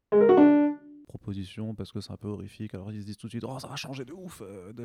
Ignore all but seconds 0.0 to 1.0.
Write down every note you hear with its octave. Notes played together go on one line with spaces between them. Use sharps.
G#3
A#4
F#4
D4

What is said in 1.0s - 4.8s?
proposition parce que c'est un peu horrifique. Alors ils se disent tout de suite, oh ça va changer de ouf euh, des